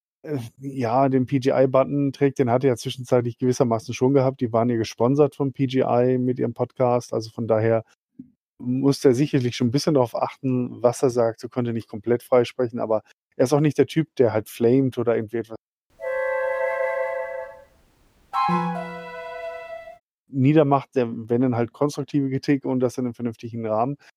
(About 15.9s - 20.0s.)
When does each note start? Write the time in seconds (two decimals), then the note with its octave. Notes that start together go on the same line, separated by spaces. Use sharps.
16.00 C5 C#5 E5 A5
18.33 G5 G#5 A#5 C6 C#6 E6
18.49 F3 B4 G#5
18.75 E5 F5